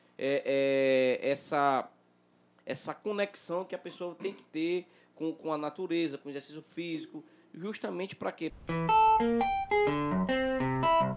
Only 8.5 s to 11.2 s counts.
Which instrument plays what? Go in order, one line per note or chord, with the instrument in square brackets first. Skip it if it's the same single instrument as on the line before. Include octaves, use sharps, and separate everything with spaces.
[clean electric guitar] E3
A4
A#3
G5
G#4
D3
F#2
C4
C3
E4
C2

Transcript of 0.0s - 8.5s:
é, é, essa, essa conexão que a pessoa tem que ter com, com a natureza, com o exercício físico. Justamente para quê?